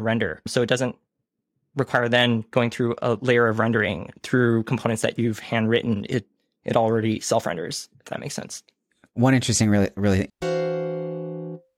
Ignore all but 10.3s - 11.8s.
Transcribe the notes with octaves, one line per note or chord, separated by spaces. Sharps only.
E3 D4 F#4 C5 F5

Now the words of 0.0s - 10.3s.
render. So it doesn't require then going through a layer of rendering through components that you've handwritten. It, it already self renders, if that makes sense. One interesting, really, really